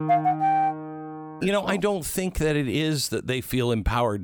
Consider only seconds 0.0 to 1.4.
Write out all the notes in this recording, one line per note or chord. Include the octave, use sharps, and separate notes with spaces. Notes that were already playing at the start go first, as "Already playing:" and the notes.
Already playing: D#3
F5
F#5
G5